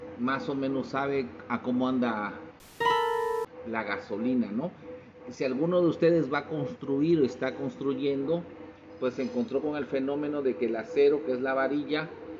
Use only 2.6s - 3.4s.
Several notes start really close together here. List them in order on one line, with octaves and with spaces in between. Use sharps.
A#4 B5 A4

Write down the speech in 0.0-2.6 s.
más o menos sabe a cómo anda